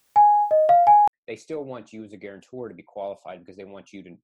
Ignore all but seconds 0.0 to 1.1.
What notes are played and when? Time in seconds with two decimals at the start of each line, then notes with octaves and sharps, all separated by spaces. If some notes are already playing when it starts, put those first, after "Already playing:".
0.16 G#5
0.51 D#5
0.69 F5
0.87 G#5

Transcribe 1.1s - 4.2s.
they still want you as a guarantor to be qualified because they want you to